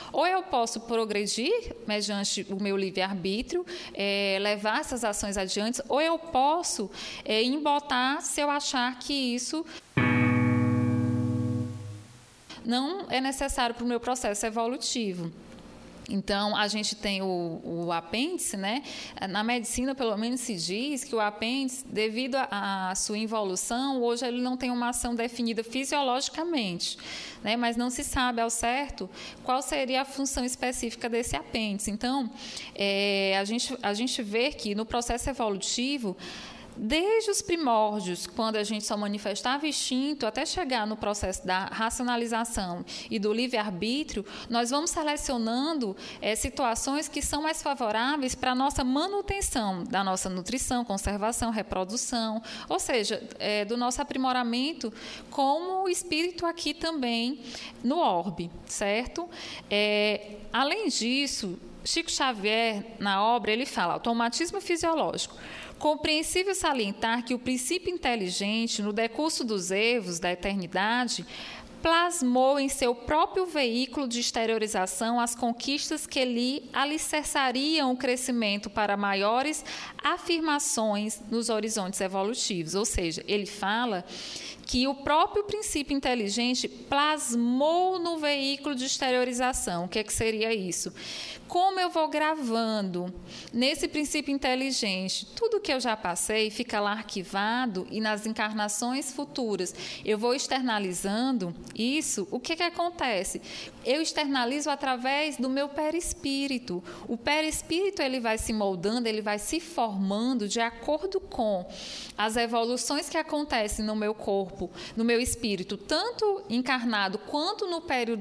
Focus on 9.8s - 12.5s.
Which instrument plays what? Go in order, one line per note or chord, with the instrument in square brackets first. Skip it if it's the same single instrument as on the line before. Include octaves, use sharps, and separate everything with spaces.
[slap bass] G#2 B2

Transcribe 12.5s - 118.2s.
não é necessário para o meu processo evolutivo. Então, a gente tem o, o, apêndice, né? Na medicina, pelo menos, se diz que o apêndice, devido à sua involução, hoje ele não tem uma ação definida fisiologicamente, né? Mas não se sabe ao certo qual seria a função específica desse apêndice. Então, é, a, gente, a gente vê que no processo evolutivo, Desde os primórdios, quando a gente só manifestava instinto, até chegar no processo da racionalização e do livre-arbítrio, nós vamos selecionando é, situações que são mais favoráveis para a nossa manutenção da nossa nutrição, conservação, reprodução, ou seja, é, do nosso aprimoramento como espírito aqui também no orbe, certo? É, além disso, Chico Xavier, na obra, ele fala automatismo fisiológico. Compreensível salientar que o princípio inteligente, no decurso dos erros da eternidade, plasmou em seu próprio veículo de exteriorização as conquistas que lhe alicerçariam o crescimento para maiores afirmações nos horizontes evolutivos. Ou seja, ele fala que o próprio princípio inteligente plasmou no veículo de exteriorização. O que, é que seria isso? Como eu vou gravando nesse princípio inteligente tudo que eu já passei fica lá arquivado e nas encarnações futuras eu vou externalizando isso, o que, que acontece? Eu externalizo através do meu perispírito. O perispírito ele vai se moldando, ele vai se formando de acordo com as evoluções que acontecem no meu corpo, no meu espírito, tanto encarnado quanto no período